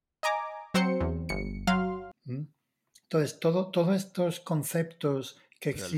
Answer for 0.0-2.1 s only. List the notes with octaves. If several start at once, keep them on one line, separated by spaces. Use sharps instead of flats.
D#5 G#5 A#5 D6
F#3 C4 C5 C6 C#7
E2
G1 C#7
F#3 F5 C6 F6